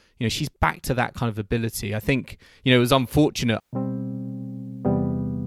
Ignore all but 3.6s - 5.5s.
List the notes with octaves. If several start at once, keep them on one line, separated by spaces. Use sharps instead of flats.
B2 G3 C4
E2 C3 G3 B3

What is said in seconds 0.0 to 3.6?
you know she's back to that kind of ability. I think you know it was unfortunate.